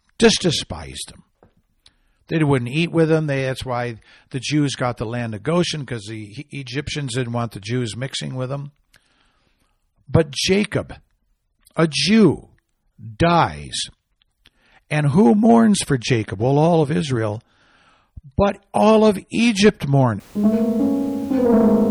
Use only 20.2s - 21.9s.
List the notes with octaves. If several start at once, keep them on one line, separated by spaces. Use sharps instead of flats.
G#3
A3
A#3
B3
C#4
C4
B3
A#3
A3
G#3